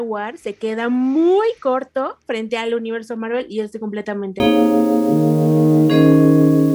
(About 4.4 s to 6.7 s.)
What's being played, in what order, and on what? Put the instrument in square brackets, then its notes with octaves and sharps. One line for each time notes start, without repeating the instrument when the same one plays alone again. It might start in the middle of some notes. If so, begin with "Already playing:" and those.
Already playing: [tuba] C3 [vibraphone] A#3 D#4 G#4 C#5 F5
[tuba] D#3
[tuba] D#3 [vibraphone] C#4 G#4 C5 D#5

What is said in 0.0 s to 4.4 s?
Wars se queda muy corto frente al universo Marvel y yo estoy completamente